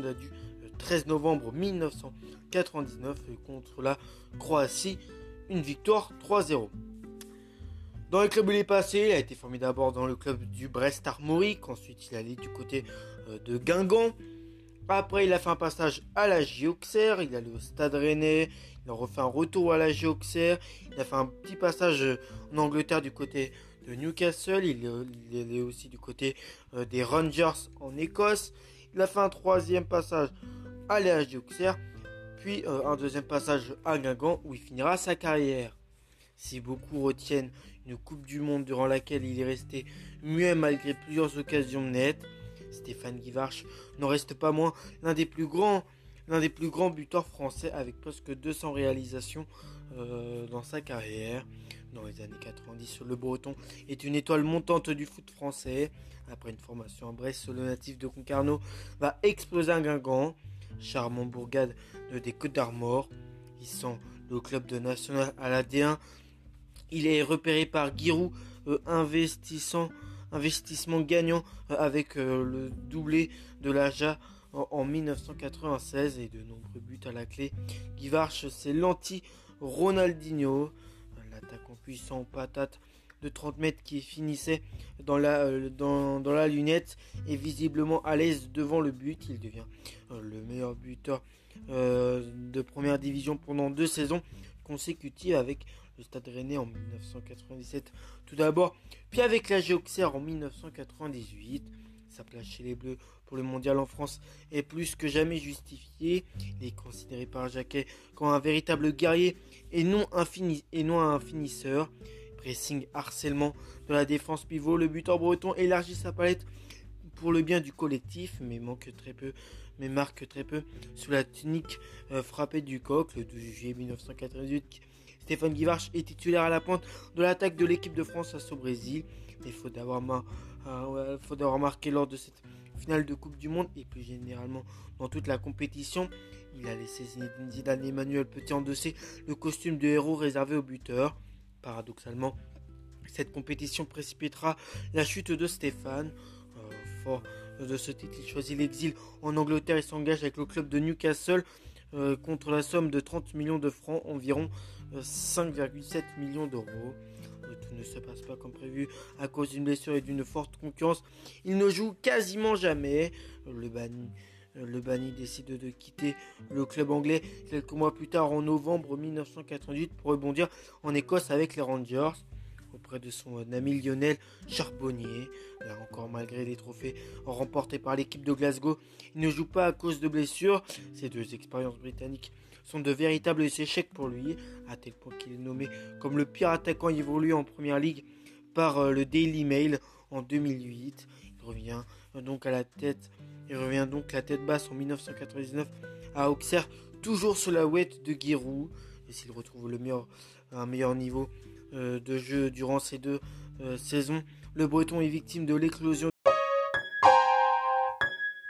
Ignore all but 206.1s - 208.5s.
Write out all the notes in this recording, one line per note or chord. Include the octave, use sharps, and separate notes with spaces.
C#5 D#5
G#6
C5 G5 G#5 A#5 C6
G#6